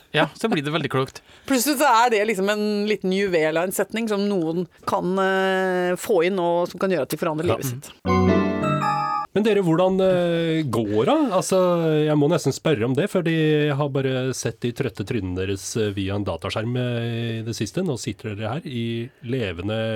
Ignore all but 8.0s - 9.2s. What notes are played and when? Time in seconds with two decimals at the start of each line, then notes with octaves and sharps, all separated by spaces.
8.05 F#2 B3 F#4 C6
8.27 G3 A#3 D4 E4 A4
8.62 D3 D#5 E6
8.81 G#5 A5 D6 D#6